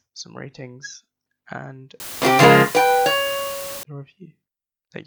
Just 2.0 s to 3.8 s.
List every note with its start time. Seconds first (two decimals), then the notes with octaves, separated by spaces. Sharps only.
2.22 C3 C4 F#4 G4
2.39 C#3 F3 F#3 G#3 A#3
2.75 B4 G5
3.06 C#5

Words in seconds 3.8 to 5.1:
a review. Thank